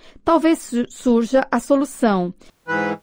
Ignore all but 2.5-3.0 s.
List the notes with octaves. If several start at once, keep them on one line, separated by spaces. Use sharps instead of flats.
G#2 E3 B4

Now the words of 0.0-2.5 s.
Talvez surja a solução.